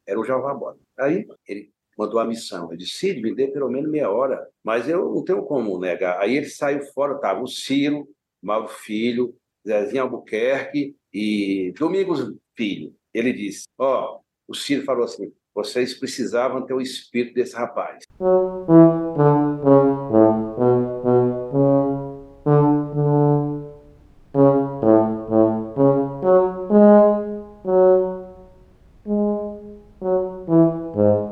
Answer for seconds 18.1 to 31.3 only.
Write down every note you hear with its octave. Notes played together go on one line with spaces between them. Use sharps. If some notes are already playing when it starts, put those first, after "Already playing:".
F#3
E3
D3
C#3
A2
B2
B2
C#3
D3
D3
C#3
A2
A2
C#3
F#3
G#3
F#3
G#3
F#3
E3
G#2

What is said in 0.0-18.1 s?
Era o Jeová Mota. Aí ele mandou a missão. Eu disse, Cid, me dê pelo menos meia hora. Mas eu não tenho como negar. Aí ele saiu fora, estava o Ciro, Mauro Filho, Zezinho Albuquerque e Domingos Filho. Ele disse: Ó, oh, o Ciro falou assim: vocês precisavam ter o espírito desse rapaz.